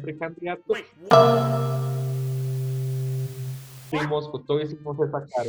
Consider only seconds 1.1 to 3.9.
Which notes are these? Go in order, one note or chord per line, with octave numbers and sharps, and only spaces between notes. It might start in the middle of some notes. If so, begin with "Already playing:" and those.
C3 A#3 E5